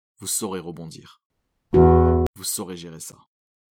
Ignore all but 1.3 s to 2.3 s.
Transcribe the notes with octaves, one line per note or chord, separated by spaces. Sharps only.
E2 F#4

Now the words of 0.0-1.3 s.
vous saurez rebondir.